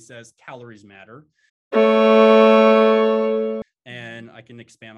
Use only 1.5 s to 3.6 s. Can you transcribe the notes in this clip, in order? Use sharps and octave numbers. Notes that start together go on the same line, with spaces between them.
A3 C#5